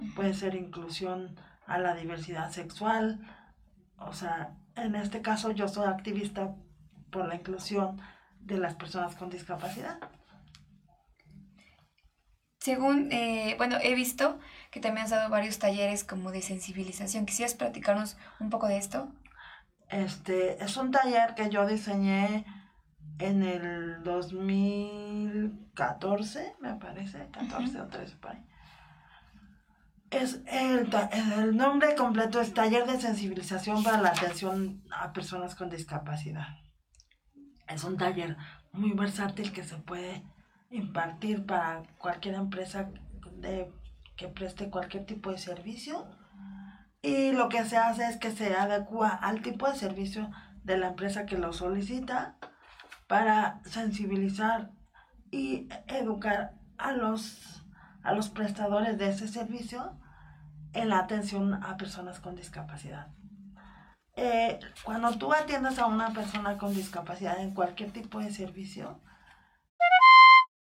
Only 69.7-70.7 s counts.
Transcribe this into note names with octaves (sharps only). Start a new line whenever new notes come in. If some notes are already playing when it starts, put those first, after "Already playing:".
F5
F#5
C6